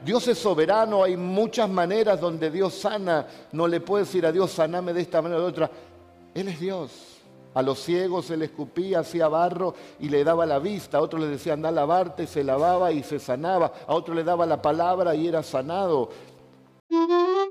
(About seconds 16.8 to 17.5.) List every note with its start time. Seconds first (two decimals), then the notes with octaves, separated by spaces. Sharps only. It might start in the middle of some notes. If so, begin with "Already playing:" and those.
16.90 E4
17.07 F4
17.25 F#4
17.33 G4